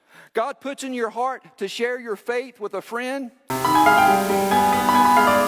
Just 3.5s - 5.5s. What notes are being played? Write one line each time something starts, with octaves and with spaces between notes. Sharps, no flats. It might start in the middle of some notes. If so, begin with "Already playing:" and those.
Already playing: C3
D#3 B5
G#5
G#3 F5
G5
G3
G3
B3 G#5
B3
B5
B3 G#5
B5
G#3 F5
D5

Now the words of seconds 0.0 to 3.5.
God puts in your heart to share your faith with a friend,